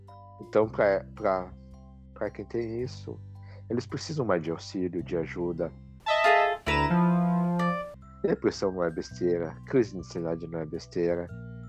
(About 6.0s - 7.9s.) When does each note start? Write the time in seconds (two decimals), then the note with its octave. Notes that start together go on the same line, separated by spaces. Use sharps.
6.06 D#5 E5 A5
6.24 F4 G#4 A4
6.67 D2 E4 B4 A#5 E7
6.90 F3
7.59 D5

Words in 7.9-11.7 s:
Depressão não é besteira, crise de ansiedade não é besteira.